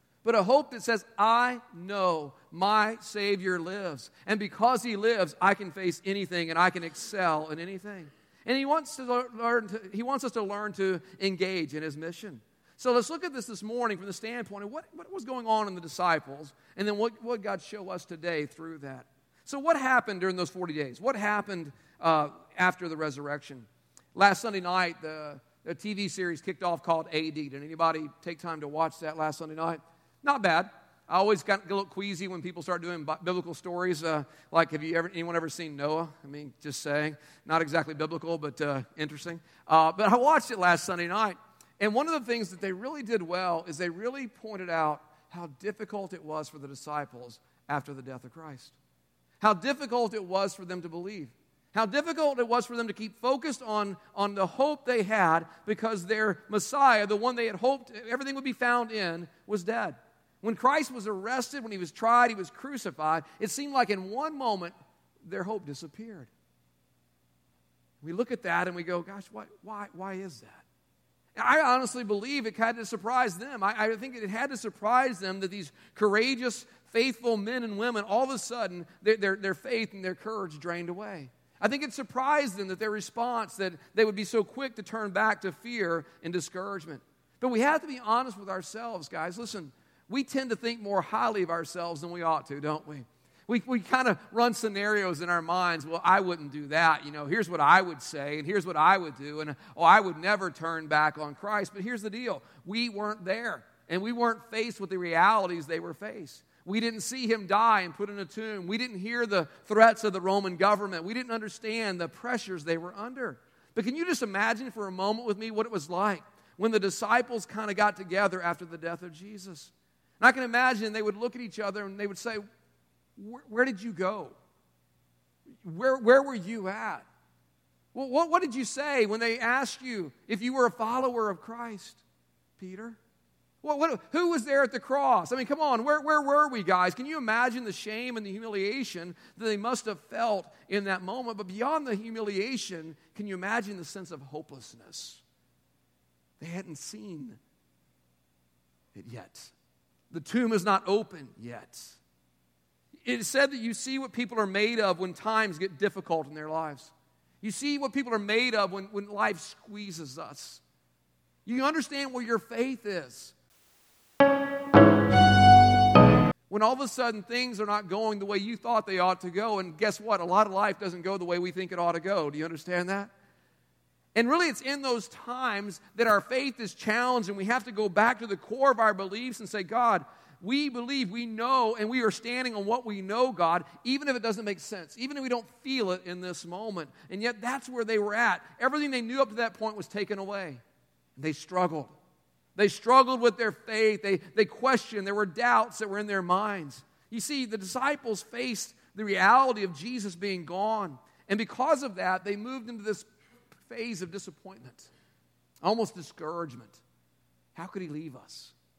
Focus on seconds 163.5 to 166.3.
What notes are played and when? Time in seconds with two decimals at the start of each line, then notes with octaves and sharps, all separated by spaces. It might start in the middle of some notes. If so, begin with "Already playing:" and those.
164.20 C#4
164.74 G#2 E3 C#4
165.08 G1 F#5
165.95 B1 D3 E3 G#3 D#5